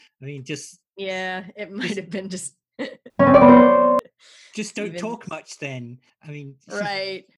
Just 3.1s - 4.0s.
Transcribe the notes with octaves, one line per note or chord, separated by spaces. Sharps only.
C#4
C4
D5
B3
C5